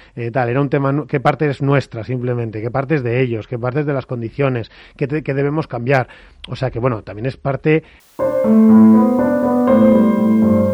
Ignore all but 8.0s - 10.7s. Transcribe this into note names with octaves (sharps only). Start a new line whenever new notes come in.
D4 C5
A3
A2
B3
D4
B3
A2 C5
G3
A2
G2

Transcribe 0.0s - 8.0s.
Eh, tal, era un tema, ¿qué parte es nuestra simplemente? ¿Qué parte es de ellos? ¿Qué parte es de las condiciones? ¿Qué, debemos cambiar? O sea que, bueno, también es parte,